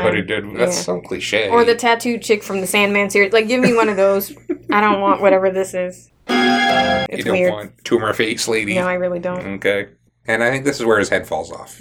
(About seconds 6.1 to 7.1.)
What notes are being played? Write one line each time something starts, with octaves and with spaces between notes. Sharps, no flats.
B3 F#4 G#4 F5 G5 G#6
C2 F2 E5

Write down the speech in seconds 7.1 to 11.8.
you It's don't weird. want tumor face lady. No, I really don't. Okay. And I think this is where his head falls off.